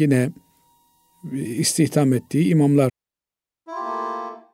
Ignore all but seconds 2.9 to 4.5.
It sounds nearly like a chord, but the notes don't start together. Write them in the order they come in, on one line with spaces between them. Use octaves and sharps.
E4 F4 G4 A#3 A3